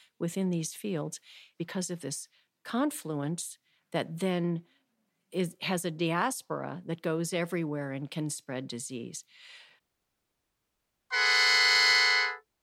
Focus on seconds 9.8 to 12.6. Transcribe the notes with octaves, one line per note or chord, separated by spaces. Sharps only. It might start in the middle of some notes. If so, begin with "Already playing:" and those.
G#4 A4 B4 F#5 B5 C6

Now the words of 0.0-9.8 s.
within these fields because of this confluence that then is, has a diaspora that goes everywhere and can spread disease.